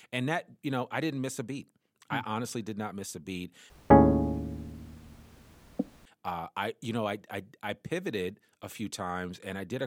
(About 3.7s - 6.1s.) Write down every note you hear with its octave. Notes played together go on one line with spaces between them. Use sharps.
D#2 A2 C#4 G#4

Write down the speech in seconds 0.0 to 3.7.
And that, you know, I didn't miss a beat. I honestly did not miss a beat.